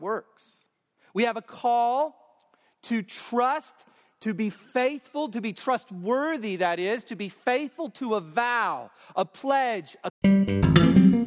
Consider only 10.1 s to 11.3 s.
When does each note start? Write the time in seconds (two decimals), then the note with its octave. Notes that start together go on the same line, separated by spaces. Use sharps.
10.24 G3
10.48 G2
10.62 G#1 F2
10.79 E3 A3 C4
10.96 F#3 G3 C4
11.13 A#3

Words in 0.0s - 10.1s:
works. We have a call to trust, to be faithful, to be trustworthy, that is, to be faithful to a vow, a pledge, a